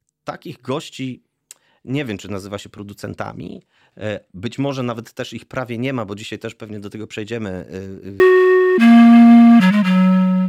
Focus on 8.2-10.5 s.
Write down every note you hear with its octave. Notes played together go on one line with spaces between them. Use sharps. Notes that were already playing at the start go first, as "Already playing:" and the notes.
Already playing: F#4
A#3
F#3
G#3
F#3